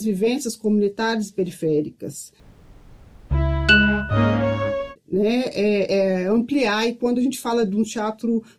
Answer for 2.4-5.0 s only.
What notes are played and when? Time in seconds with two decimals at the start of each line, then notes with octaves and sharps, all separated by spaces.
3.31 C#2 E4
3.69 G#3 F#6 E7 F#7
4.11 G#2 A#3 C#4 D#5
4.41 C#5